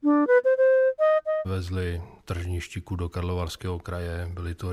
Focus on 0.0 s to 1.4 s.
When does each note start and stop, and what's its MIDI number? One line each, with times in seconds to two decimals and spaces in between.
0.04 0.27 62
0.27 0.38 71
0.45 0.54 72
0.58 0.88 72
0.99 1.18 75
1.26 1.41 75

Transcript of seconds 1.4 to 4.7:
vezli tržní štiku do Karlovarského kraje, byly to